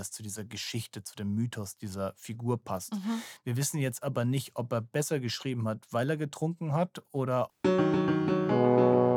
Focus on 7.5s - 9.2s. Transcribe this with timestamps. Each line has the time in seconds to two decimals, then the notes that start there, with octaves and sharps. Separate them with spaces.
7.64 F#3
7.78 D#3
7.94 F#3
8.08 D#3
8.28 F#3
8.49 B2 G#3
8.64 B3
8.78 F#3
8.93 F#3